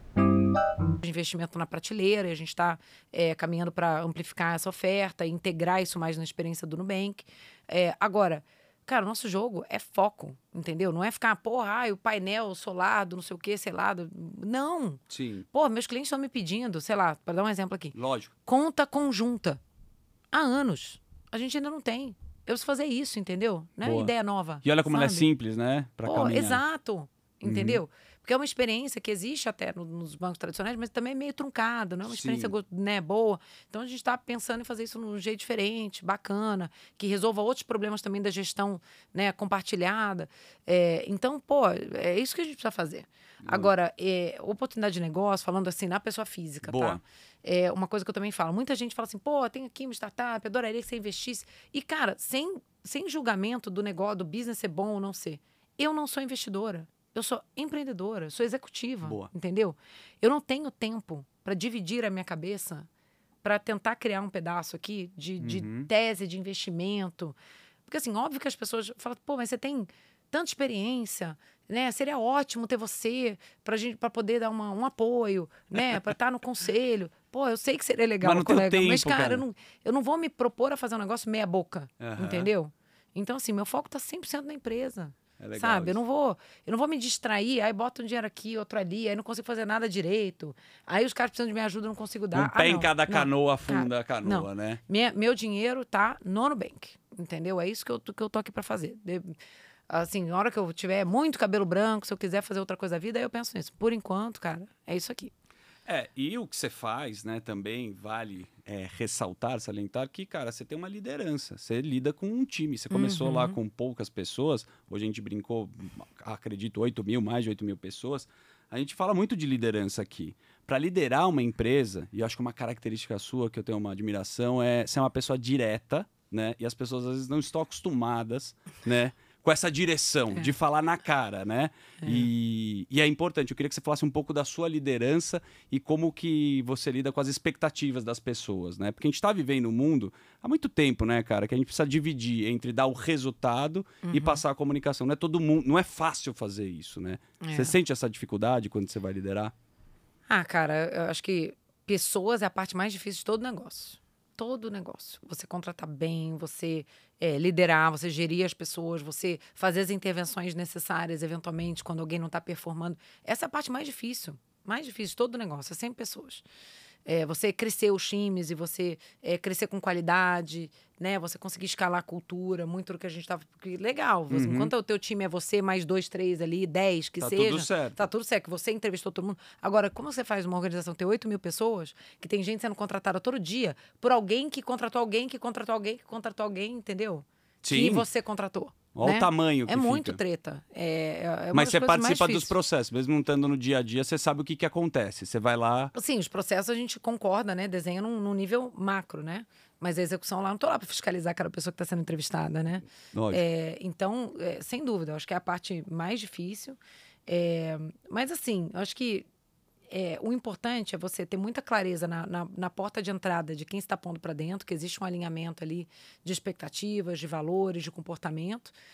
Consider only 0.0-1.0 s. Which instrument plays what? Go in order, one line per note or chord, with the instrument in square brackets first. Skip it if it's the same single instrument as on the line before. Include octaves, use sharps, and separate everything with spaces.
[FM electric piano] G2 G3 C4 E4 D6 D#6
D5 D#5 G5 E6 F#6
F#2 D#3 E3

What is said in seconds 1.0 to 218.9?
de investimento na prateleira, e a gente está caminhando para amplificar essa oferta e integrar isso mais na experiência do Nubank. Eh, agora, cara, o nosso jogo é foco, entendeu? Não é ficar, porra, ai, o painel solado, não sei o que, selado. Não. Sim, Pô, meus clientes estão me pedindo, sei lá, para dar um exemplo aqui, lógico. conta conjunta. Há anos. A gente ainda não tem. Eu preciso fazer isso, entendeu? Não é Boa. ideia nova. E olha como ela é sabe? simples, né? Pra Pô, caminhar. Uhum. exato. Entendeu? Porque é uma experiência que existe até no- nos bancos tradicionais, mas também é meio truncada, não é uma experiência né, boa. Então a gente está pensando em fazer isso num jeito diferente, bacana, que resolva outros problemas também da gestão né, compartilhada. É, então, pô, é isso que a gente precisa fazer. Agora, é, oportunidade de negócio, falando assim, na pessoa física, Boa. tá? É uma coisa que eu também falo. Muita gente fala assim, pô, tem aqui uma startup, adoraria que você investisse. E, cara, sem, sem julgamento do negócio, do business ser bom ou não ser. Eu não sou investidora. Eu sou empreendedora, sou executiva, Boa. entendeu? Eu não tenho tempo para dividir a minha cabeça para tentar criar um pedaço aqui de, de Uhum. tese de investimento. Porque, assim, óbvio que as pessoas falam, pô, mas você tem tanta experiência, né? Seria ótimo ter você para gente para poder dar uma, um apoio, né? Para estar no conselho. Pô, eu sei que seria legal, Mas colega, mas tempo, cara, cara. Eu, não, eu não vou me propor a fazer um negócio meia boca, Aham. entendeu? Então, assim, meu foco tá 100% na empresa. É Sabe? Eu não vou, eu não vou me distrair, aí bota um dinheiro aqui, outro ali, aí não consigo fazer nada direito. Aí os caras precisam de minha ajuda, eu não consigo dar. Um Ah, pé em não, cada canoa Cara, afunda a canoa, não. né? Minha- meu dinheiro tá no Nubank, entendeu? É isso que eu, tô- que eu tô aqui para fazer. Assim, na hora que eu tiver muito cabelo branco, se eu quiser fazer outra coisa da vida, aí eu penso nisso. Por enquanto, cara, é isso aqui. É, e o que você faz, né, também vale é, ressaltar, salientar que, cara, você tem uma liderança, você lida com um time. Você começou lá Uhum. com poucas pessoas, hoje a gente brincou, acredito, 8 mil, mais de 8 mil pessoas. A gente fala muito de liderança aqui. Para liderar uma empresa, e eu acho que uma característica sua que eu tenho uma admiração é ser uma pessoa direta, né? E as pessoas às vezes não estão acostumadas, né? Com essa direção, de falar na cara, né? E, e é importante, eu queria que você falasse um pouco da sua liderança e como que você lida com as expectativas das pessoas, né? Porque a gente está vivendo um mundo há muito tempo, né, cara, que a gente precisa dividir entre dar o resultado e passar a comunicação. Não é todo mundo, não é fácil fazer isso, né? É. Você sente essa dificuldade quando você vai liderar? Ah, cara, eu acho que pessoas é a parte mais difícil de todo negócio. Todo negócio. Você contratar bem, você é, liderar, você gerir as pessoas, você fazer as intervenções necessárias, eventualmente, quando alguém não está performando. Essa é a parte mais difícil. Mais difícil de todo negócio. É sempre pessoas é, você crescer os times e você é, crescer com qualidade, né? Você conseguir escalar a cultura, muito do que a gente estava. Legal. Você, uhum. Enquanto o teu time é você, mais dois, três ali, dez, que tá seja. Tudo certo. Tá tudo certo. Você entrevistou todo mundo. Agora, como você faz uma organização ter 8 mil pessoas, que tem gente sendo contratada todo dia por alguém que contratou alguém, que contratou alguém, que contratou alguém, entendeu? Sim. Que você contratou. Olha né? o tamanho que É muito fica. treta. É, é Mas você participa dos processos, mesmo não estando no dia a dia, você sabe o que, que acontece. Você vai lá. Sim, os processos a gente concorda, né? Desenha num, num nível macro, né? Mas a execução lá, não tô lá para fiscalizar aquela pessoa que está sendo entrevistada, né? É, então, é, sem dúvida, acho que é a parte mais difícil. É, mas, assim, acho que é, o importante é você ter muita clareza na, na, na porta de entrada de quem está pondo para dentro, que existe um alinhamento ali de expectativas, de valores, de comportamento,